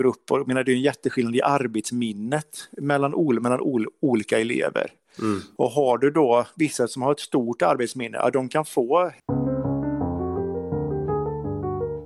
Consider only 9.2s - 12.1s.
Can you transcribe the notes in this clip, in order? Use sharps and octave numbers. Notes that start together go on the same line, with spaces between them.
C#2 B3
C4
C#2 C#4
D4
F2
F#4
F2 G4
A#4
D2 A#4
G4
D2 G#4
A4
G2 G#4
F#4
A#4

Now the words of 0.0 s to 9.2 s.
går upp och menar det är en jätteskillnad i arbetsminnet mellan, mellan ol, olika elever. Mm. Och har du då vissa som har ett stort arbetsminne, ja, de kan få